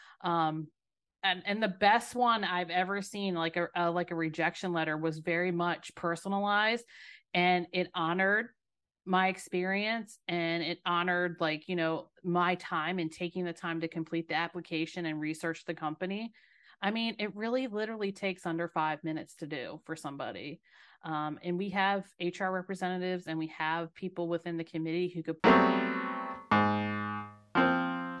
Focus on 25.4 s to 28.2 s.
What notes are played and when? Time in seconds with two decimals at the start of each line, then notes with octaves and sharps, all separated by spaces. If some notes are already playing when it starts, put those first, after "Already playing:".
25.44 F#3 G3 A3 B3 C4
26.52 G#2
27.55 F3 C4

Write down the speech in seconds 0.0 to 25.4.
Um, and and the best one I've ever seen, like a, a like a rejection letter, was very much personalized, and it honored my experience and it honored like you know my time and taking the time to complete the application and research the company i mean it really literally takes under five minutes to do for somebody. Um, and we have hr representatives and we have people within the committee who could